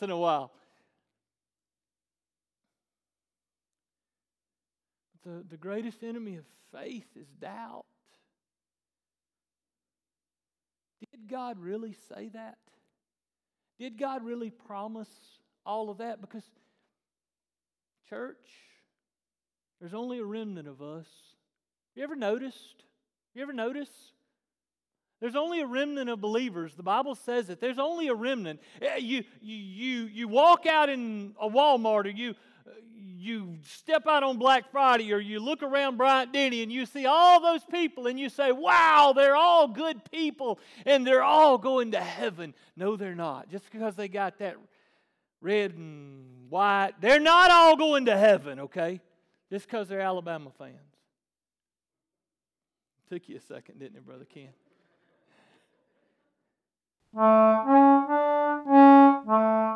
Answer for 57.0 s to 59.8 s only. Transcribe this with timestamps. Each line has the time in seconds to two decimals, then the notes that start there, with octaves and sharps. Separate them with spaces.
57.16 A3
57.65 C#4
58.06 D4
58.68 C#4
59.26 A3